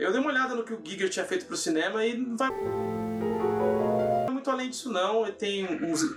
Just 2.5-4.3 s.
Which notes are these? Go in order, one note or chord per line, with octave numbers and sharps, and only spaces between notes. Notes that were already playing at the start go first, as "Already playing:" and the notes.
Already playing: G4 A4
A2 F3
A2 F3 G#4 A#4
A4
F#4 G#4
B4 C#5
B2 D#5 F5
D#5 F5